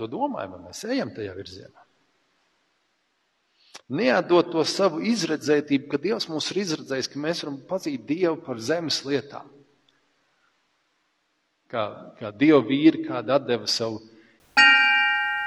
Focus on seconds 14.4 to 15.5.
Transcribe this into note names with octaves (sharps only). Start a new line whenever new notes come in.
G#5 F6 G6 A#6 D7 F7